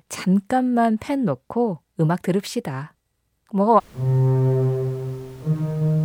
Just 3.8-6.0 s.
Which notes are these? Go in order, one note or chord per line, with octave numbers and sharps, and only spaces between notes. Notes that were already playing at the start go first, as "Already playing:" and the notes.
C3
D#3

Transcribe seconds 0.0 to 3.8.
잠깐만 펜 놓고 음악 들읍시다. 뭐,